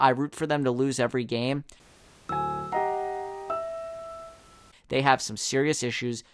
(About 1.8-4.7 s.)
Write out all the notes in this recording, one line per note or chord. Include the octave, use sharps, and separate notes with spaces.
D1 G#5 E6
G4 D#5 F#5 A#5
E5 E6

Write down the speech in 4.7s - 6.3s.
They have some serious issues.